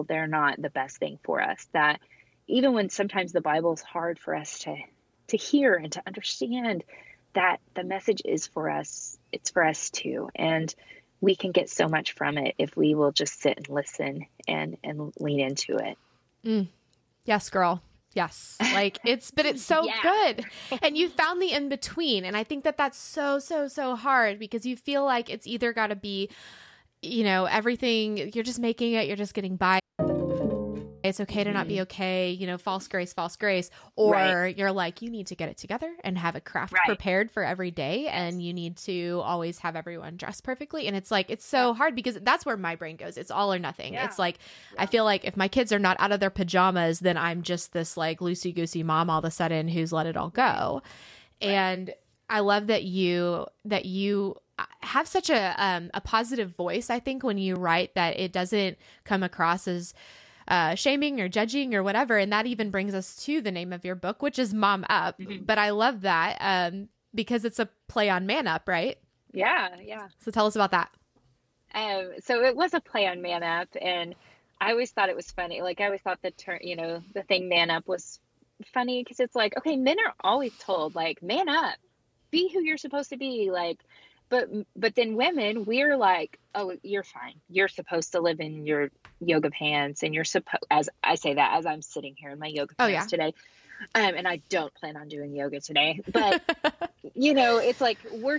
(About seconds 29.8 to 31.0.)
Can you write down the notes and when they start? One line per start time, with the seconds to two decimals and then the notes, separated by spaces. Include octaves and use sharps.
29.99 F2 D3 F3 C4 D#4 D#5
30.09 D5
30.20 C5
30.30 C5
30.40 D2 D3 G#3 D5
30.50 C5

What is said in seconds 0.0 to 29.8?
They're not the best thing for us. That even when sometimes the bible is hard for us to to hear and to understand that the message is for us. It's for us too. And we can get so much from it if we will just sit and listen and and lean into it. Mm. yes girl Yes. Like it's, but it's so yeah. good. And you found the in between. And I think that that's so, so, so hard because you feel like it's either got to be you know, everything, you're just making it, you're just getting by.